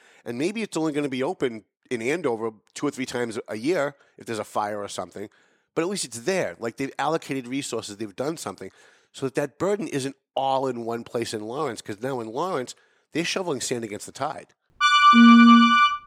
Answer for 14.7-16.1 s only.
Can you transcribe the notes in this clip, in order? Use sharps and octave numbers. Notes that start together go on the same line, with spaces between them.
D6 F#6
A#3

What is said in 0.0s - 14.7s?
And maybe it's only going to be open in Andover two or three times a year if there's a fire or something, but at least it's there. Like they've allocated resources, they've done something so that that burden isn't all in one place in Lawrence because now in Lawrence, they're shoveling sand against the tide.